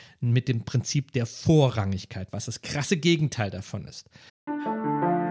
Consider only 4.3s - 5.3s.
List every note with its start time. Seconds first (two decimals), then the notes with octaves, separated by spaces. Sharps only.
4.47 D4
4.66 A3
4.84 D3
5.02 F3